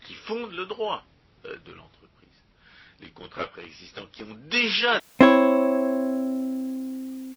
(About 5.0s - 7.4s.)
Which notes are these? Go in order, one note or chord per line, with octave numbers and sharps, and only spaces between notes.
C4 E4 C#5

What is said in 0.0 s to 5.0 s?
qui fondent le droit de l'entreprise. Les contrats préexistants qui ont déjà